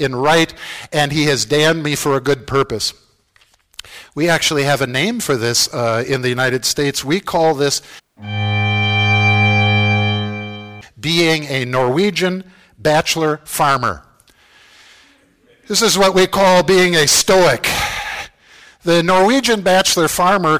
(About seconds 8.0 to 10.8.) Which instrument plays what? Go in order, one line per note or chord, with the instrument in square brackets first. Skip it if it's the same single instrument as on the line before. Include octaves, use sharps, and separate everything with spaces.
[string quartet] G#2 G5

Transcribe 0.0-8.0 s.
and right, and He has damned me for a good purpose. We actually have a name for this uh, in the United States. We call this